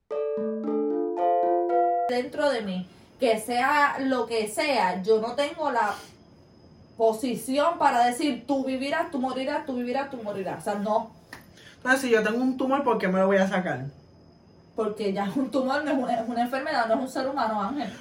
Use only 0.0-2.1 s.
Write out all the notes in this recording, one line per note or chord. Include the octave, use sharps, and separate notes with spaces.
A4 D5
A3
D4 A4
F4
A4 C5 F5 A5
F4
B4 F5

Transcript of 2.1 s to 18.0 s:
dentro de mí, que sea lo que sea, yo no tengo la posición para decir tú vivirás, tú morirás, tú vivirás, tú morirás. O sea, no. Entonces, si yo tengo un tumor, ¿por qué me lo voy a sacar? Porque ya un tumor no es una, es enfermedad, no es un ser humano, Ángel.